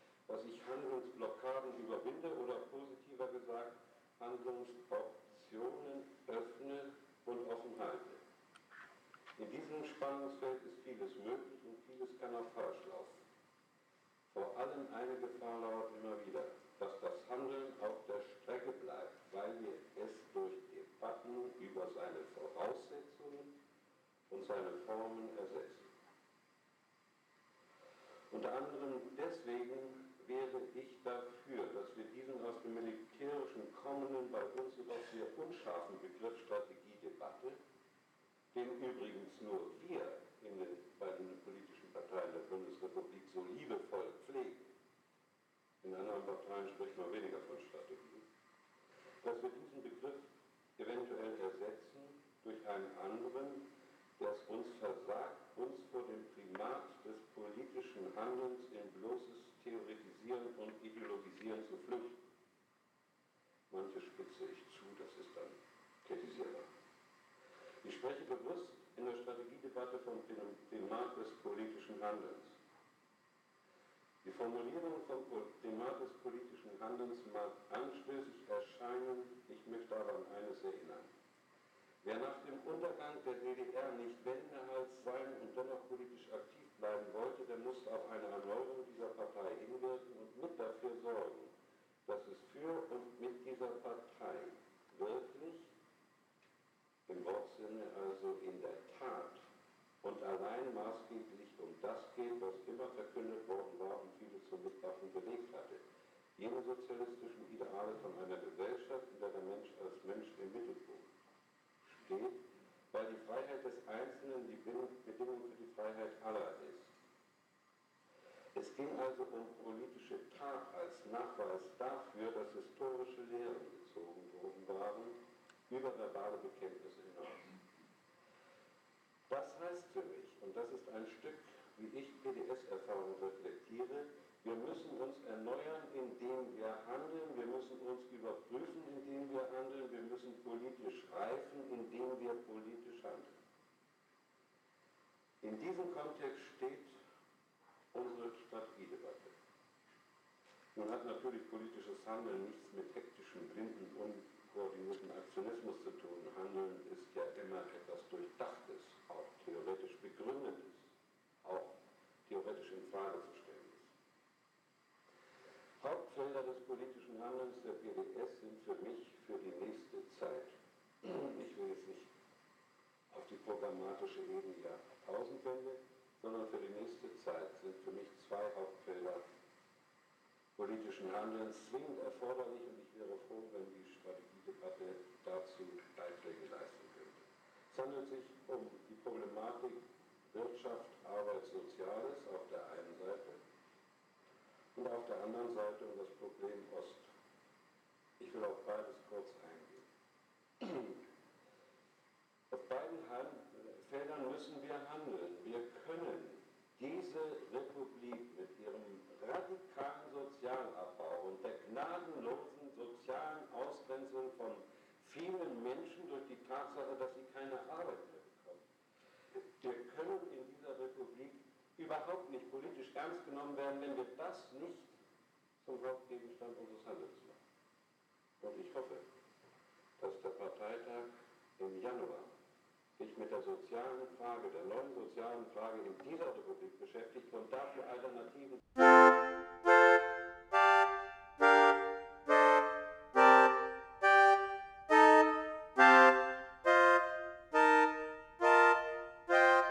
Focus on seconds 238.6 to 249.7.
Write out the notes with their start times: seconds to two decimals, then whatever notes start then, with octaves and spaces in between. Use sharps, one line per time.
238.78 C4 F4 A4
239.65 F4 A4 C5
240.53 G4 D5 F5 A5
241.40 D4 G4 A#4 F5
242.28 D4 A4 C5 D#5
243.15 C4 G4 A#4 D5 A5
244.02 G4 D5 G5
244.90 D#4 A4 D#5
245.78 C4 G4 C5 F5 A5
246.65 F4 C5 D#5
247.53 D#4 A#4 D#5 A5
248.41 F4 A#4 D#5 A5
249.29 F4 C5 D#5 G5